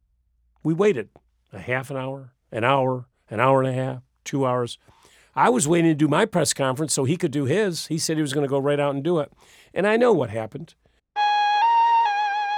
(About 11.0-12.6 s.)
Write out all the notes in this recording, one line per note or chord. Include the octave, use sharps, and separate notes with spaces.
G#5
A#5
G#5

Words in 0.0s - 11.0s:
we waited a half an hour, an hour, an hour and a half, two hours. I was waiting to do my press conference so he could do his. He said he was going to go right out and do it. And I know what happened.